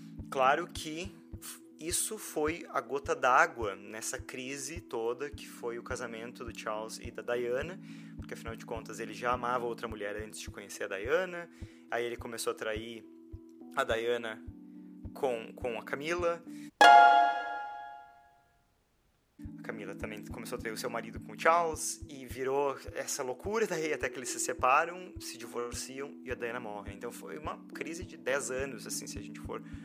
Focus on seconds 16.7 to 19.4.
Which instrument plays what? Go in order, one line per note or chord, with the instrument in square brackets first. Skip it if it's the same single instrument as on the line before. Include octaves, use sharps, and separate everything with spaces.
[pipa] F5 G#5